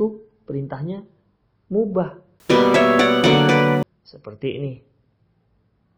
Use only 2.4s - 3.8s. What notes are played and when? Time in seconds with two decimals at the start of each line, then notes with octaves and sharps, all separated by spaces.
2.50 B2 G3 A#3 B4 D5
2.74 C#5 E5
2.99 D5 F#5
3.24 D3 F#3 A#3 D5 F#5
3.49 B4 D5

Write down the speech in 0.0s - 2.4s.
itu perintahnya mubah